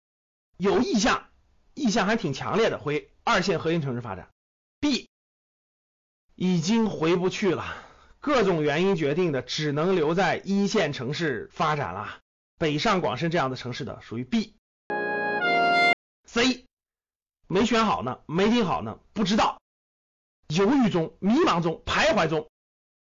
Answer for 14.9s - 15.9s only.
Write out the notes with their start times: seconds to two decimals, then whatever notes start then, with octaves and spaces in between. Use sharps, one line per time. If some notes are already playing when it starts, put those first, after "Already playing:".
Already playing: A#1 A#2 G#3 C#4 G#5
15.41 F2 D#3 G3 A#3 C#4 F5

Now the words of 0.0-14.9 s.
有意向，意向还挺强烈的回二线核心城市发展。B，已经回不去了。各种原因决定的，只能留在一线城市发展了。北上广深这样的城市的属于 B、